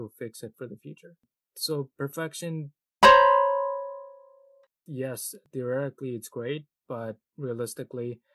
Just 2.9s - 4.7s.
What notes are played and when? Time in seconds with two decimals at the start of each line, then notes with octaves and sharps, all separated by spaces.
3.03 C5 C#5 A#5 B5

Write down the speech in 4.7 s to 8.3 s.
yes, theoretically it's great, but realistically,